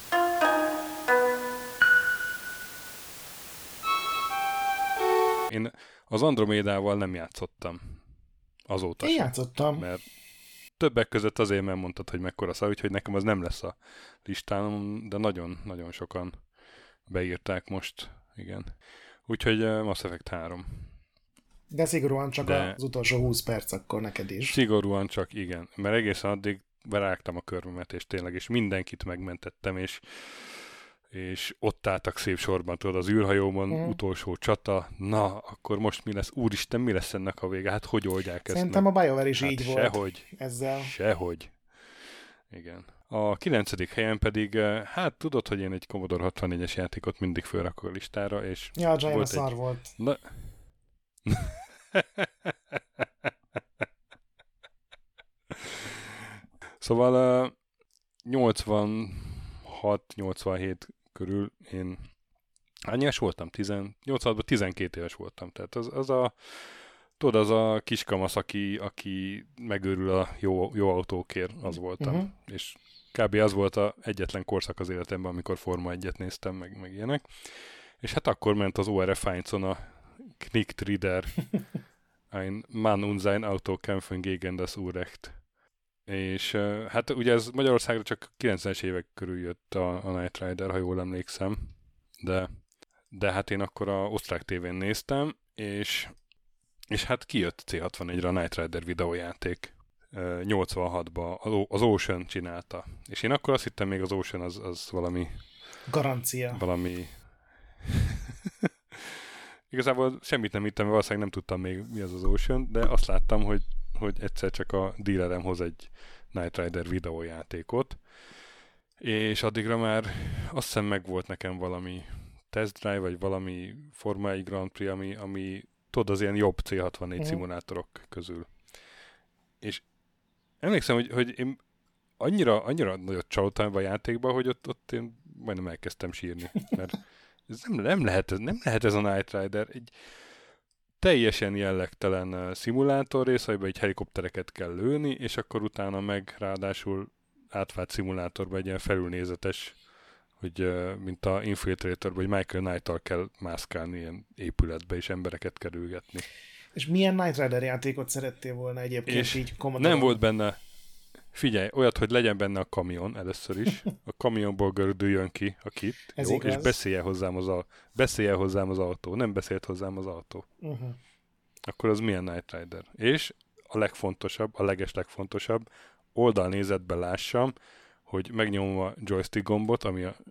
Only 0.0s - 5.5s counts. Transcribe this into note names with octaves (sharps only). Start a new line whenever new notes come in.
F4
D#4 G#5
B3
F#6
C#6 E6
G5
F#4 A4